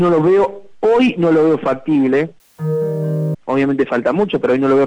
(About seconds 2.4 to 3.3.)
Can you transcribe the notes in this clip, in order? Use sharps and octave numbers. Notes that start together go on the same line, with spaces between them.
D#3
G3
C4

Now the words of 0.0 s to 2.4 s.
no lo veo, hoy no lo veo factible,